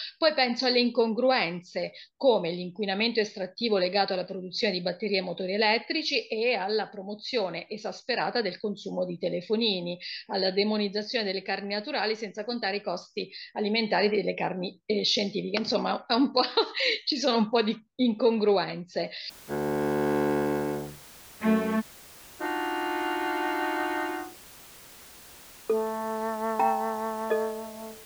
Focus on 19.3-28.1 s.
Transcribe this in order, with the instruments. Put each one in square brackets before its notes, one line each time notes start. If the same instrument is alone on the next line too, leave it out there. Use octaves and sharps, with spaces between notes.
[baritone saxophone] D2
[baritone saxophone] F#2 [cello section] A3
[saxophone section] D4 D#4 F4 F#4
[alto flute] A3 [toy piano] A4
[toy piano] G5 A#5
A4 D#5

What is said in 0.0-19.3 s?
Poi penso alle incongruenze come l'inquinamento estrattivo legato alla produzione di batterie e motori elettrici e alla promozione esasperata del consumo di telefonini, alla demonizzazione delle carni naturali senza contare i costi alimentari delle carni eh, scientifiche. Insomma, ci sono un po' di incongruenze.